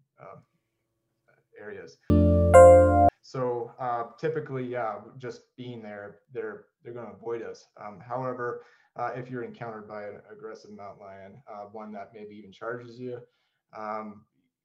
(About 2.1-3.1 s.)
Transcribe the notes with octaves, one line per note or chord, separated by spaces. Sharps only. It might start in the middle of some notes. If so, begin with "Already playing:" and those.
Already playing: F2 F3 A3 D4 D5
C5 F5